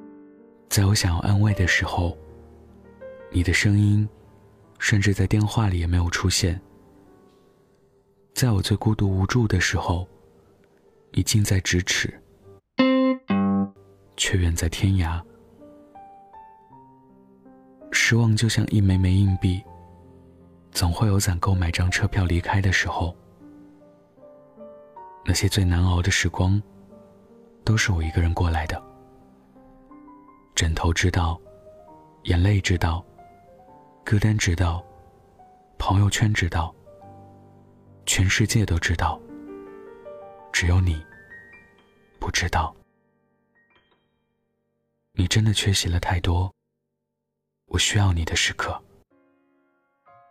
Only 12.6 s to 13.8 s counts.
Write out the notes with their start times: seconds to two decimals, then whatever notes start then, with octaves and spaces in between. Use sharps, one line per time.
12.79 C4
13.30 G2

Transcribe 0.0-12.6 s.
在我想要安慰的时候，你的声音，甚至在电话里也没有出现。在我最孤独无助的时候，你近在咫尺，